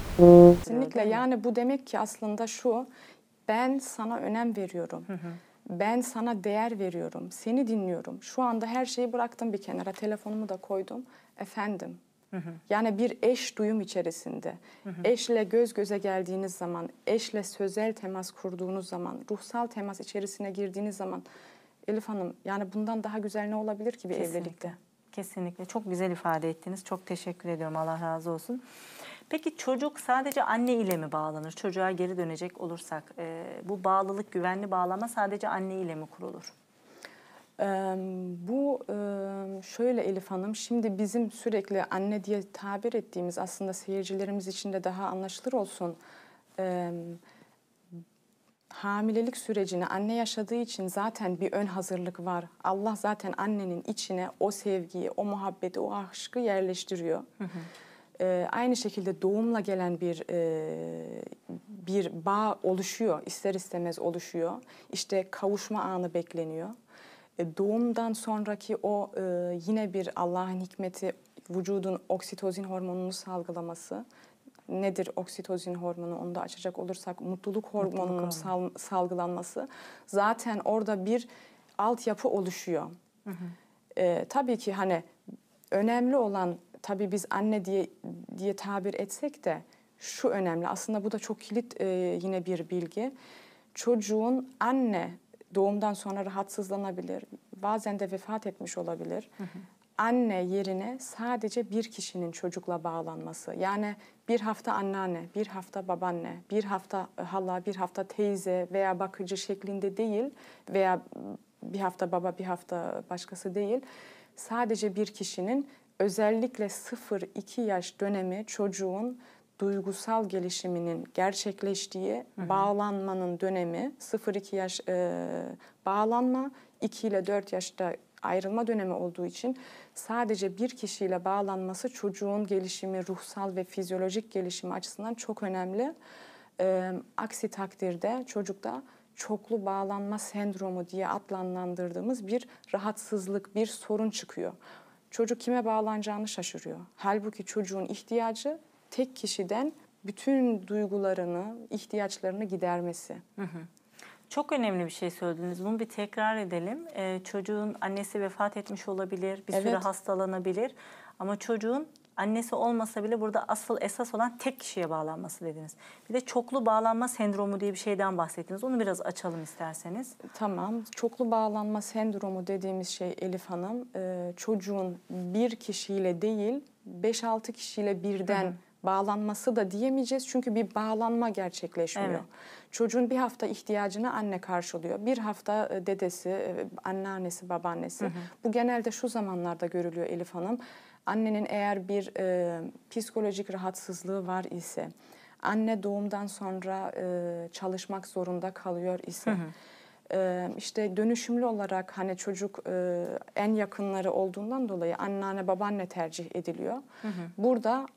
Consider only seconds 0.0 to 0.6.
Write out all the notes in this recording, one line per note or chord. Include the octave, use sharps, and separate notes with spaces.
F3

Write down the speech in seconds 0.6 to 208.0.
Kesinlikle yani bu demek ki aslında şu ben sana önem veriyorum. Ben sana değer veriyorum. Seni dinliyorum. Şu anda her şeyi bıraktım bir kenara. Telefonumu da koydum. Efendim. Yani bir eş duyum içerisinde. Eşle göz göze geldiğiniz zaman, eşle sözel temas kurduğunuz zaman, ruhsal temas içerisine girdiğiniz zaman Elif Hanım yani bundan daha güzel ne olabilir ki bir Kesinlikle. evlilikte? Kesinlikle. Çok güzel ifade ettiniz. Çok teşekkür ediyorum. Allah razı olsun. Peki çocuk sadece anne ile mi bağlanır? Çocuğa geri dönecek olursak e, bu bağlılık, güvenli bağlama sadece anne ile mi kurulur? Ee, Bu e, şöyle Elif Hanım, şimdi bizim sürekli anne diye tabir ettiğimiz aslında seyircilerimiz için de daha anlaşılır olsun. Ee, Hamilelik sürecini anne yaşadığı için zaten bir ön hazırlık var. Allah zaten annenin içine o sevgiyi, o muhabbeti, o aşkı yerleştiriyor. Ee, aynı şekilde doğumla gelen bir e, bir bağ oluşuyor, ister istemez oluşuyor. İşte kavuşma anı bekleniyor. E, doğumdan sonraki o e, yine bir Allah'ın hikmeti vücudun oksitozin hormonunu salgılaması. Nedir oksitozin hormonu onu da açacak olursak mutluluk hormonunun hormonu. sal- salgılanması. Zaten orada bir altyapı oluşuyor. E, tabii ki hani önemli olan tabii biz anne diye diye tabir etsek de şu önemli. Aslında bu da çok kilit e, yine bir bilgi. Çocuğun anne doğumdan sonra rahatsızlanabilir. Bazen de vefat etmiş olabilir. Anne yerine sadece bir kişinin çocukla bağlanması. Yani bir hafta anneanne, bir hafta babaanne, bir hafta hala, bir hafta teyze veya bakıcı şeklinde değil veya bir hafta baba, bir hafta başkası değil. Sadece bir kişinin özellikle 0-2 yaş dönemi çocuğun duygusal gelişiminin gerçekleştiği bağlanmanın dönemi 0-2 yaş e, bağlanma 2 ile 4 yaşta ayrılma dönemi olduğu için sadece bir kişiyle bağlanması çocuğun gelişimi, ruhsal ve fizyolojik gelişimi açısından çok önemli. E, aksi takdirde çocukta çoklu bağlanma sendromu diye adlandırdığımız bir rahatsızlık, bir sorun çıkıyor. Çocuk kime bağlanacağını şaşırıyor. Halbuki çocuğun ihtiyacı tek kişiden bütün duygularını, ihtiyaçlarını gidermesi. Çok önemli bir şey söylediniz. Bunu bir tekrar edelim. Ee, çocuğun annesi vefat etmiş olabilir, bir süre Evet. hastalanabilir. Ama çocuğun annesi olmasa bile burada asıl esas olan tek kişiye bağlanması dediniz. Bir de çoklu bağlanma sendromu diye bir şeyden bahsettiniz. Onu biraz açalım isterseniz. Tamam. Çoklu bağlanma sendromu dediğimiz şey Elif Hanım, e, çocuğun bir kişiyle değil 5-6 kişiyle birden bağlanması da diyemeyeceğiz çünkü bir bağlanma gerçekleşmiyor. Evet. Çocuğun bir hafta ihtiyacını anne karşılıyor. Bir hafta e, dedesi, e, anneannesi, babaannesi. Bu genelde şu zamanlarda görülüyor Elif Hanım. Annenin eğer bir e, psikolojik rahatsızlığı var ise, anne doğumdan sonra e, çalışmak zorunda kalıyor ise, e, işte dönüşümlü olarak hani çocuk e, en yakınları olduğundan dolayı anneanne babaanne tercih ediliyor. Burada